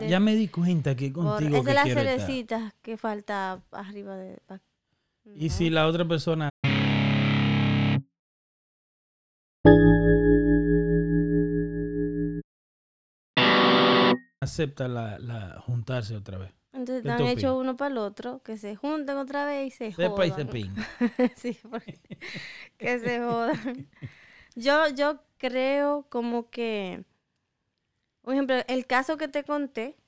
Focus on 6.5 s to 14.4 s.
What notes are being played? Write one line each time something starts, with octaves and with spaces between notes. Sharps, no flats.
G#2 C#3
G#1 E3 D4 G#4 G#6 A6
B2 G3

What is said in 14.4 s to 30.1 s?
acepta la, la juntarse otra vez. Entonces ¿Qué han hecho opinas? uno para el otro, que se junten otra vez y se Sepa y se jodan. sí, porque- que se jodan. Yo, yo creo como que, por ejemplo, el caso que te conté